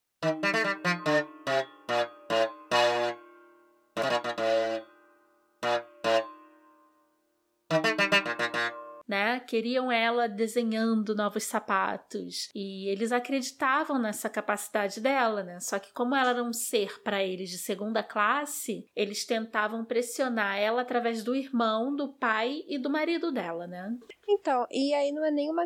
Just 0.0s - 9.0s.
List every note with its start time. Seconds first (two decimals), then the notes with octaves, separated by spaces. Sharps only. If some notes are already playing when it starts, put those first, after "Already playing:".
0.23 D#3
0.43 G3
0.54 A3
0.64 G3
0.85 F3
1.06 D3
1.47 C3
1.89 A#2
2.30 A2
2.71 A#2
3.97 A2
4.03 C3
4.10 A#2
4.24 A#2
4.38 A2
5.63 A#2
6.04 A2
7.71 D#3
7.84 A3
7.98 G3
8.12 G3
8.26 A#2
8.39 A#2
8.54 A#2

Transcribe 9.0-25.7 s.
né? Queriam ela desenhando novos sapatos. E eles acreditavam nessa capacidade dela, né? Só que como ela era um ser para eles de segunda classe, eles tentavam pressionar ela através do irmão, do pai e do marido dela, né? Então, e aí não é nenhuma